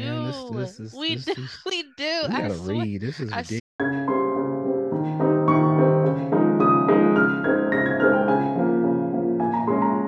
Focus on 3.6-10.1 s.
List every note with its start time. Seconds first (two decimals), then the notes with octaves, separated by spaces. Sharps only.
3.80 C#3 G#6
4.08 G3 C4 C6
4.36 C#3
4.64 G3 C4
4.92 D#3
5.19 G3 C4 D#4
5.48 D#3 C#6
5.76 G3 C4 D#4
6.04 C#3
6.32 F3 G#3 D#4
6.60 C#3 D#6
6.88 F3 G#3 D#4
7.16 C#3 F6
7.44 G#3 C4 D#4 G#6
7.72 C#3 A#6
7.86 G#6
8.00 G#3 C4 D#4 F6
8.13 G5
8.28 C#3 G#5
8.56 F3 A#3
8.84 C#3
9.12 F3 A#3
9.40 A#2 G#5
9.53 A#5
9.67 G#3 C#4 C6
9.82 A#5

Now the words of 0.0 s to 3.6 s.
Man, this this is We this do. We do. we I gotta swear. read. This is I ridiculous.